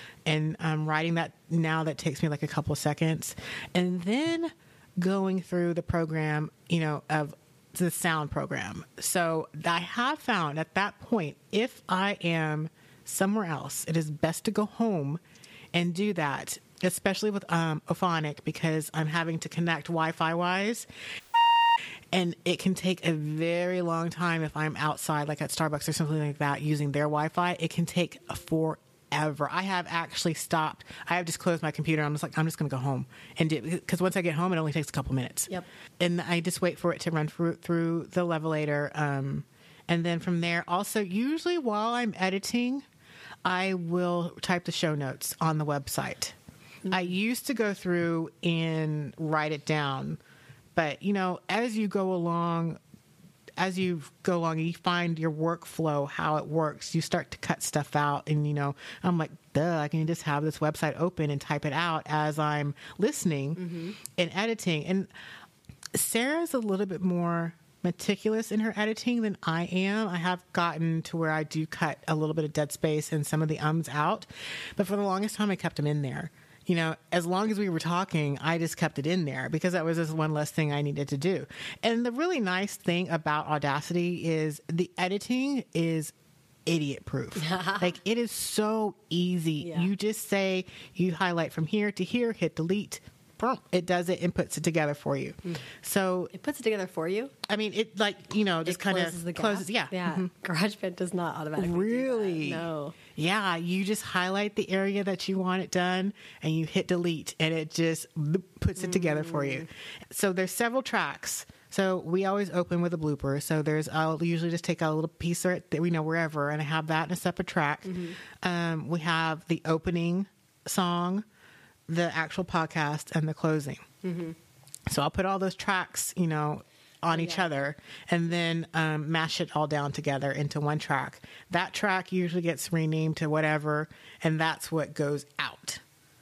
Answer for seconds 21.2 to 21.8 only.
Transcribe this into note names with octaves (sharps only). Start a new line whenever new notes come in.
A#5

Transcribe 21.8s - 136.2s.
And it can take a very long time if I'm outside, like at Starbucks or something like that, using their Wi Fi. It can take forever. I have actually stopped. I have just closed my computer. I'm just like, I'm just going to go home and do because once I get home, it only takes a couple minutes. Yep. And I just wait for it to run through through the levelator. Um, and then from there, also usually while I'm editing, I will type the show notes on the website. I mm-hmm. used to go through and write it down, but you know, as you go along, as you go along you find your workflow, how it works, you start to cut stuff out. And, you know, I'm like, duh, I can just have this website open and type it out as I'm listening mm-hmm. and editing. And Sarah's a little bit more meticulous in her editing than I am. I have gotten to where I do cut a little bit of dead space and some of the ums out, but for the longest time I kept them in there. You know, as long as we were talking, I just kept it in there because that was just one less thing I needed to do. And the really nice thing about Audacity is the editing is idiot proof. like it is so easy. Yeah. You just say you highlight from here to here, hit delete, it does it and puts it together for you. So it puts it together for you. I mean, it like you know just it kind closes of the gap. closes. Yeah, yeah. Mhm. GarageBand does not automatically. do that. Really? No. Yeah, you just highlight the area that you want it done, and you hit delete, and it just puts it together for Mm. you. So there's several tracks. So we always open with a blooper. So there's I'll usually just take out a little piece of it that we know wherever, and I have that in a separate track. Mm-hmm. Um, we have the opening song, the actual podcast, and the closing. So I'll put all those tracks, you know, on each Yeah. other and then um, mash it all down together into one track. That track usually gets renamed to whatever, and that's what goes out.